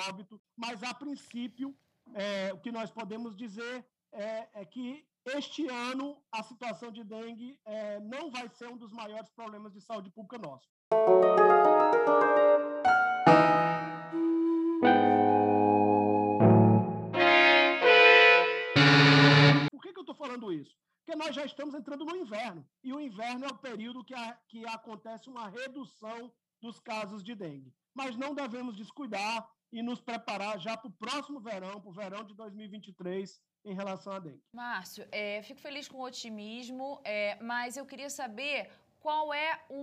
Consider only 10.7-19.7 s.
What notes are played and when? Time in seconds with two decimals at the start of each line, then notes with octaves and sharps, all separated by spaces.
10.91 A3
11.07 F#3
11.22 D#5
11.37 G#4
11.50 F5
11.64 D#4
11.80 E6
11.93 A#4
12.07 D4
12.21 C5
12.36 A#5
12.85 F#5 F6
13.27 E3 D#4
14.12 E4
14.83 G#2 B3 F#5 G5
15.28 G#5
16.40 A2 E3 F#3
17.14 C#4 D#4 F4
17.83 F3 A4 B4
18.76 D3 C#4